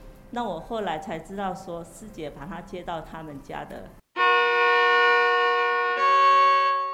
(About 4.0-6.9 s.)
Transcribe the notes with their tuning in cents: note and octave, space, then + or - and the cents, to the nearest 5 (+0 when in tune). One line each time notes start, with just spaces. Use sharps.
F#4 -30 A#4 +35
G4 -45 C#5 -10